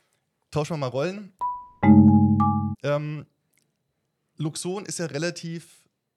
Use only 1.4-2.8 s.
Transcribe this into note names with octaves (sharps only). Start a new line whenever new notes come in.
B5
G2 C#3 G#3 A3 D#4
G#5
G#5 D6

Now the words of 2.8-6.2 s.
Ähm, Luxon ist ja relativ